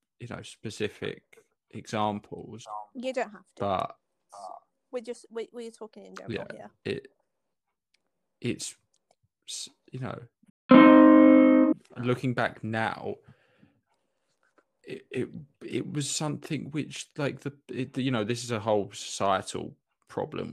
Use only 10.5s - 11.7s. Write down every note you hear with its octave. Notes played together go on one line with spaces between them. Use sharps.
C4 D#4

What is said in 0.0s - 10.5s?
you know specific examples You don't have to. but we're just we, we're talking in general Yeah. here. it it's you know